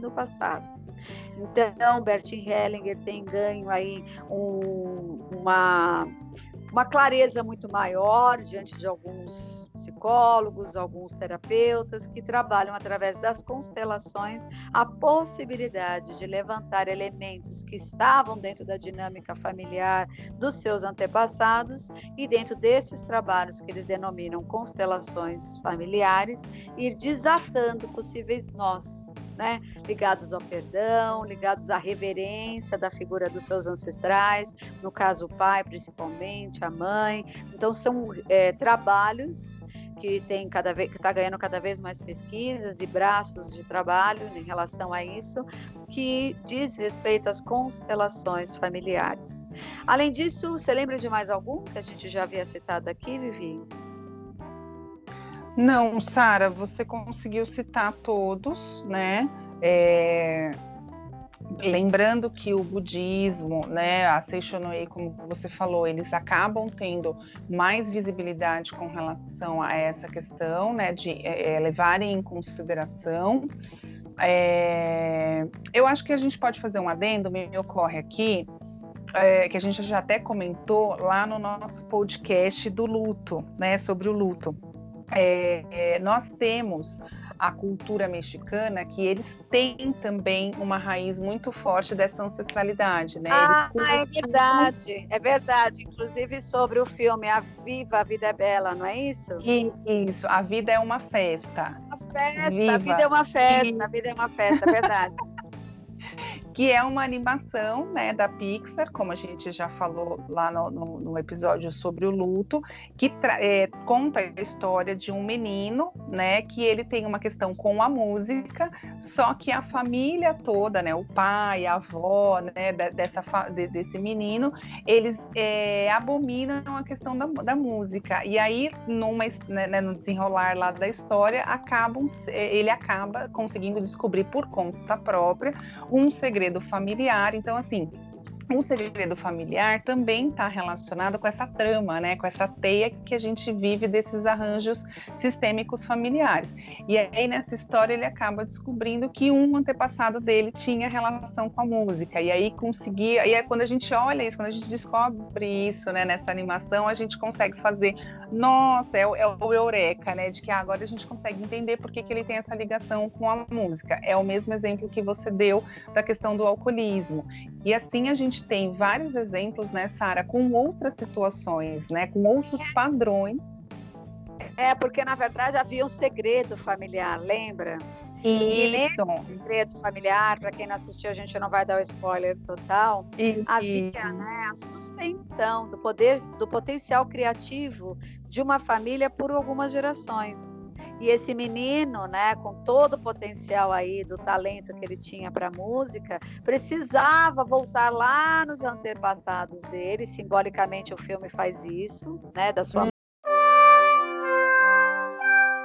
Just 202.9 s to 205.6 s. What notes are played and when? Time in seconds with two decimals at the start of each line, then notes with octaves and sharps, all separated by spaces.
203.27 C4 G4 D5
203.92 C4 F4
204.24 C5
204.56 G3 D4 G4
205.21 C4 G4 G5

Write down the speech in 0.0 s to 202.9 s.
do passado. Então, Bertin Hellinger tem ganho aí um, uma, uma clareza muito maior diante de alguns psicólogos, alguns terapeutas que trabalham através das constelações a possibilidade de levantar elementos que estavam dentro da dinâmica familiar dos seus antepassados e dentro desses trabalhos que eles denominam constelações familiares, ir desatando possíveis nós né? ligados ao perdão, ligados à reverência da figura dos seus ancestrais, no caso o pai principalmente, a mãe. Então são é, trabalhos que tem cada vez que está ganhando cada vez mais pesquisas e braços de trabalho em relação a isso, que diz respeito às constelações familiares. Além disso, você lembra de mais algum que a gente já havia citado aqui, Vivi? Não, Sara, você conseguiu citar todos, né? É... Lembrando que o budismo, né, a Seishonoi, como você falou, eles acabam tendo mais visibilidade com relação a essa questão, né, de é, é levarem em consideração. É... Eu acho que a gente pode fazer um adendo, me ocorre aqui, é, que a gente já até comentou lá no nosso podcast do luto, né, sobre o luto é, é, nós temos a cultura mexicana que eles têm também uma raiz muito forte dessa ancestralidade, né? Ah, é verdade, é verdade. Inclusive sobre o filme A Viva, a Vida é Bela, não é isso? Isso, a vida é uma festa. A festa, Viva. a vida é uma festa, a vida é uma festa, é verdade. que é uma animação né, da Pixar, como a gente já falou lá no, no, no episódio sobre o luto, que é, conta a história de um menino, né, que ele tem uma questão com a música, só que a família toda, né, o pai, a avó, né, dessa, de, desse menino, eles é, abominam a questão da, da, música. E aí, numa, né, né, no desenrolar lá da história, acabam, ele acaba conseguindo descobrir por conta própria um segredo segredo familiar. Então, assim, o segredo familiar também está relacionado com essa trama, né, com essa teia que a gente vive desses arranjos sistêmicos familiares. E aí nessa história ele acaba descobrindo que um antepassado dele tinha relação com a música. E aí conseguia, e aí quando a gente olha isso, quando a gente descobre isso, né, nessa animação, a gente consegue fazer, nossa, é, é o eureka, né, de que ah, agora a gente consegue entender por que, que ele tem essa ligação com a música. É o mesmo exemplo que você deu da questão do alcoolismo. E assim a gente tem vários exemplos, né, Sara, com outras situações, né, com outros padrões. É, porque na verdade havia um segredo familiar, lembra? Isso. E nesse segredo familiar, para quem não assistiu, a gente não vai dar o spoiler total. Isso. Havia né, a suspensão do poder, do potencial criativo de uma família por algumas gerações. E esse menino, né, com todo o potencial aí do talento que ele tinha para música, precisava voltar lá nos antepassados dele. Simbolicamente o filme faz isso, né, da sua uhum.